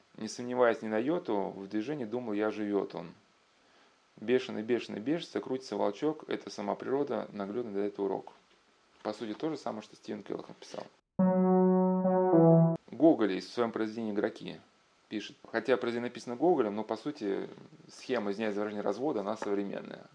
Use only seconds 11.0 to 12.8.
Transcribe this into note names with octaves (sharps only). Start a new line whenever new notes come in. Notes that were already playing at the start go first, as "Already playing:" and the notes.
F#3
F#3
E3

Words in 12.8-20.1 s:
Гоголь в своем произведении «Игроки» пишет. Хотя произведение написано Гоголем, но по сути схема, извиняюсь за выражение, развода, она современная.